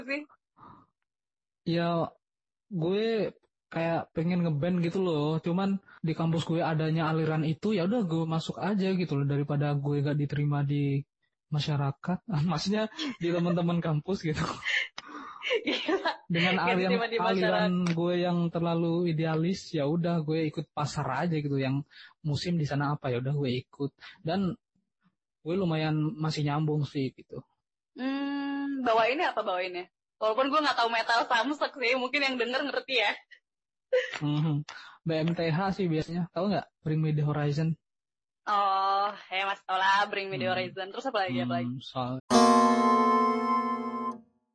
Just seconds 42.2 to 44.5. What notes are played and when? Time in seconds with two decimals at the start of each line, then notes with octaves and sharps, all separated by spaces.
42.31 B2 A#3 A4 C6